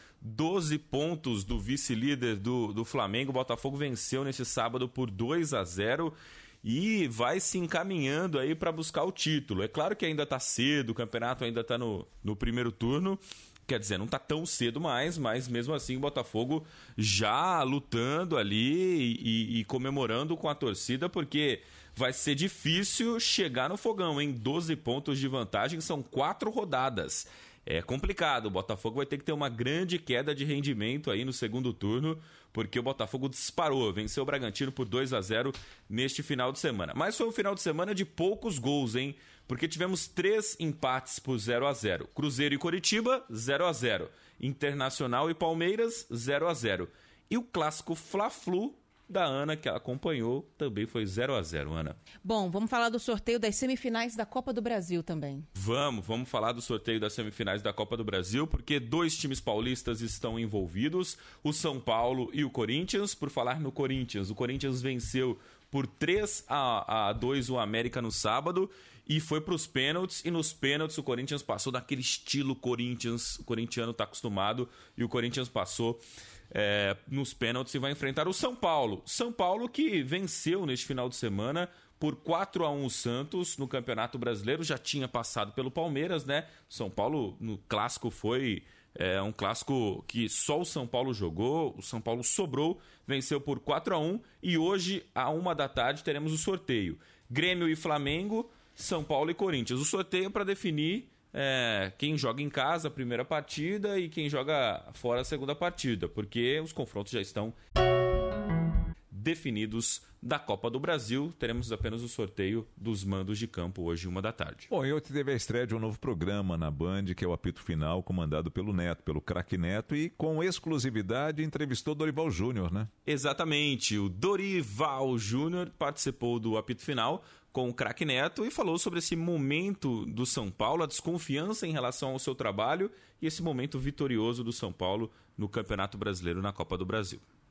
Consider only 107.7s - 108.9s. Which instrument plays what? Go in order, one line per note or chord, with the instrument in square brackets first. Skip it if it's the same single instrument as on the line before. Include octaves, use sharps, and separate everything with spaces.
[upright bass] B2 [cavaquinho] F#4 C#5 E5
[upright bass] A3
G#3
E3
E3